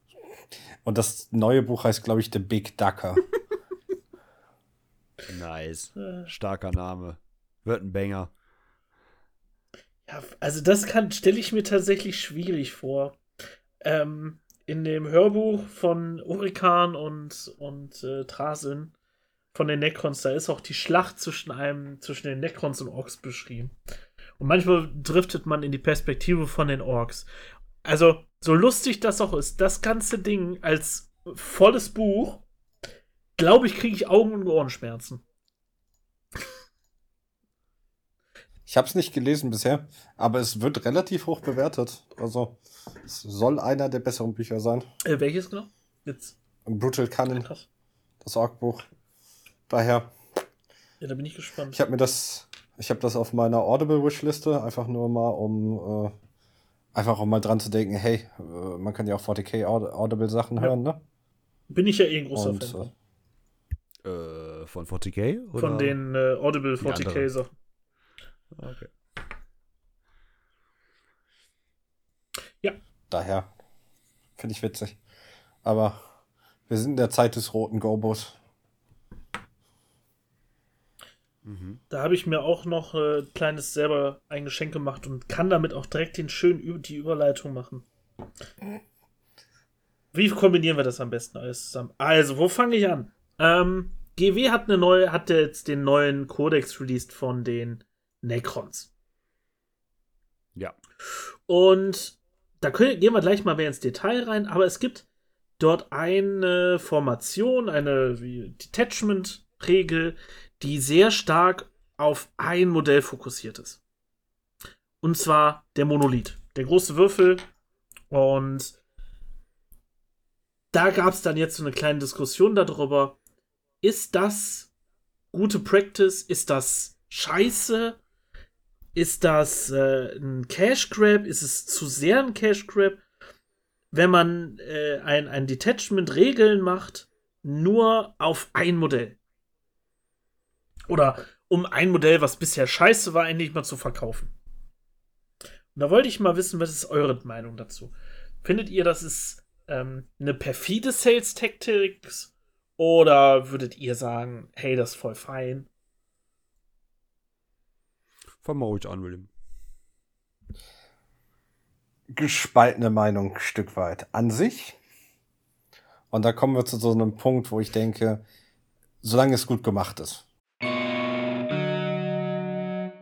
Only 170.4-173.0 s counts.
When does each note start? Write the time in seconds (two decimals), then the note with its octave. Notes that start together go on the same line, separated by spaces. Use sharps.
170.62 B2 F4 D#5 C#6 C#7
171.51 D3 F#3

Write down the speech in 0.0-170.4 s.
Und das neue Buch heißt, glaube ich, The Big Ducker. Nice. Starker Name. Wird ein Banger. Ja, also das kann stelle ich mir tatsächlich schwierig vor. Ähm, in dem Hörbuch von Urikan und, und äh, Trasin von den Necrons, da ist auch die Schlacht zwischen einem, zwischen den Necrons und Orks beschrieben. Und manchmal driftet man in die Perspektive von den Orks. Also, so lustig das auch ist, das ganze Ding als volles Buch, glaube ich, kriege ich Augen- und Ohrenschmerzen. Ich habe es nicht gelesen bisher, aber es wird relativ hoch bewertet. Also es soll einer der besseren Bücher sein. Äh, welches genau? Jetzt. Brutal Cunning, Krass. das Org-Buch. Daher, Ja, da bin ich gespannt. ich habe mir das, ich habe das auf meiner Audible-Wishliste, einfach nur mal, um äh, einfach um mal dran zu denken, hey, äh, man kann ja auch 40k Aud- Audible-Sachen Ja. hören, ne? Bin ich ja eh ein großer Und, Fan von. Äh, von 40k? Oder? Von den äh, Audible Die 40k andere. Sachen. Okay. Daher finde ich witzig. Aber wir sind in der Zeit des roten Gobos. Mhm. Da habe ich mir auch noch äh, ein kleines selber ein Geschenk gemacht und kann damit auch direkt den schönen die Überleitung machen. Wie kombinieren wir das am besten alles zusammen? Also, wo fange ich an? Ähm, GW hat eine neue, hat jetzt den neuen Codex released von den Necrons. Ja. Und da können, gehen wir gleich mal mehr ins Detail rein, aber es gibt dort eine Formation, eine Detachment-Regel, die sehr stark auf ein Modell fokussiert ist. Und zwar der Monolith. Der große Würfel. Und da gab es dann jetzt so eine kleine Diskussion darüber. Ist das gute Practice? Ist das scheiße? Ist das äh, ein Cash Grab? Ist es zu sehr ein Cash Grab? Wenn man äh, ein, ein Detachment Regeln macht, nur auf ein Modell. Oder um ein Modell, was bisher scheiße war, endlich mal zu verkaufen. Und da wollte ich mal wissen, was ist eure Meinung dazu? Findet ihr, das ist ähm, eine perfide Sales-Taktik? Oder würdet ihr sagen, hey, das ist voll fein? Fang mal ruhig an, William. Gespaltene Meinung ein Stück weit. An sich. Und da kommen wir zu so einem Punkt, wo ich denke, solange es gut gemacht ist.